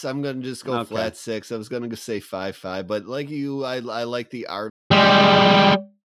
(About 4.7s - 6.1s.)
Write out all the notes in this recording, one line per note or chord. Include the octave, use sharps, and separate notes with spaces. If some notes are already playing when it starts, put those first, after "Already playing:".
G3 G#3